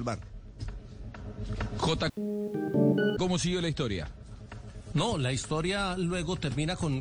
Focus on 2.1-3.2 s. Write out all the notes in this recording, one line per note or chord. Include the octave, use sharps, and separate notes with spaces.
G#3
D#3 G4
C#3 F#3 G3 A3 D4
G#3 G#4 F#6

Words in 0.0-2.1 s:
bar. J,